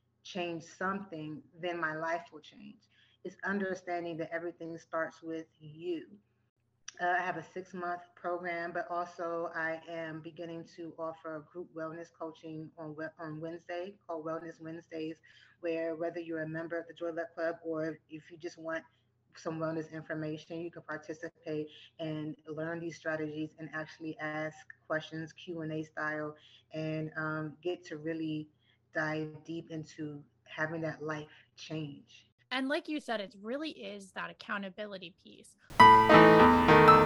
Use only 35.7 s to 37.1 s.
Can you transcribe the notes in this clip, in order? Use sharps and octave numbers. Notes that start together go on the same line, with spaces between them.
A2 B5
E3 A3 D#4
E2
D#3 A3
E6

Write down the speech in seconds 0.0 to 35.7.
change something, then my life will change. It's understanding that everything starts with you. Uh, I have a six month program, but also I am beginning to offer group wellness coaching on on Wednesday called Wellness Wednesdays, where whether you're a member of the Joi Luck Club or if you just want some wellness information, you can participate and learn these strategies and actually ask questions Q and A style, and um, get to really dive deep into having that life change. And like you said, it really is that accountability piece.